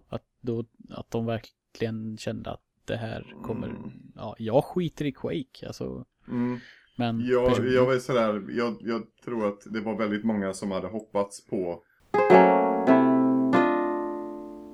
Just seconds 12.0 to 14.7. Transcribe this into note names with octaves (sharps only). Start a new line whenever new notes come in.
G#4 C5
F#3 A3 A#3 C#4
C3 A3 E4
D4 F4 D#5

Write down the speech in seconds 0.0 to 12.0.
Att, då, att de verkligen kände att det här kommer... Ja, jag skiter i Quake, alltså. Mm. Men Jag, personligen- jag, var sådär, jag, jag tror att det var väldigt många som hade hoppats på